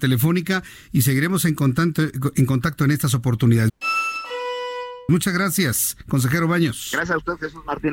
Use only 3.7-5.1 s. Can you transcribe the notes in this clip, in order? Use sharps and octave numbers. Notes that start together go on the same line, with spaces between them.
E6
B4